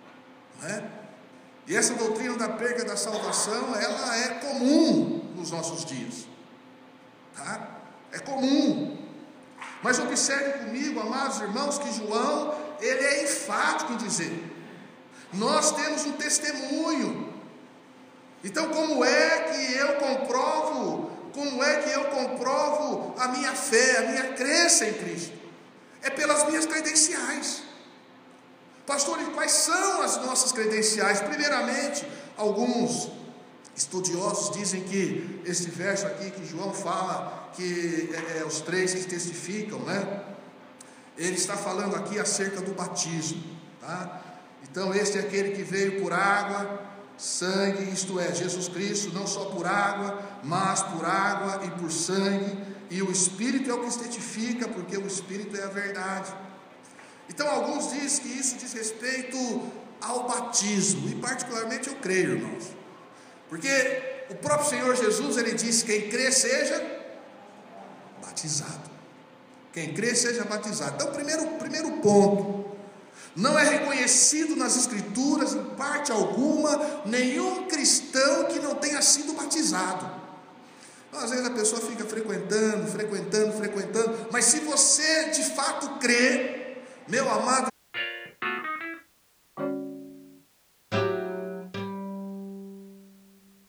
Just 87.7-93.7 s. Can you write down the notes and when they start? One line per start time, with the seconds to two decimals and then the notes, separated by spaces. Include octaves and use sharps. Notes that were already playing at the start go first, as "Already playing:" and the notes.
87.94 F4 A#4 B4 C#5 D5
88.42 A3 B3 F4 F#4
88.64 D#4
88.81 E4
89.57 D#3 G#3 C#4 F#4 C#5 D5
90.92 F#3 E4 G4
91.74 G3